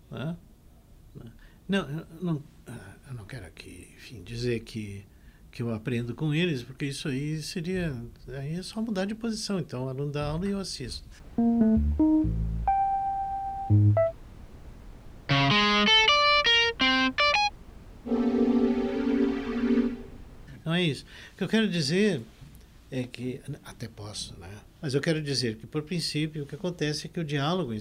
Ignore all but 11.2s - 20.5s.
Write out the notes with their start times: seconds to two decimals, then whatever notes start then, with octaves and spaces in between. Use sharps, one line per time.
11.38 A#3
11.61 A3
11.76 D2
12.00 D#4
12.24 A1
12.68 G5
13.70 G#2
13.97 E5
15.31 C#3
15.51 G#3
15.87 A4
16.09 D5
16.46 A#4
16.81 C4
17.20 D5
17.35 G#5
18.04 A#3 B3 C#4 G4 A4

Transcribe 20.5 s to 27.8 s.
Não é isso. O que eu quero dizer é que. Até posso, né? Mas eu quero dizer que, por princípio, o que acontece é que o diálogo em